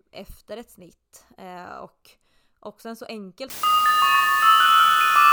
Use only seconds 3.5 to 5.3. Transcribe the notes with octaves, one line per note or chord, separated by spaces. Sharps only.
D#6
A6
C#6
A6
E6
F#6
F6
D#7
D6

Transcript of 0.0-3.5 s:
efter ett snitt. Eh, och också en så enkel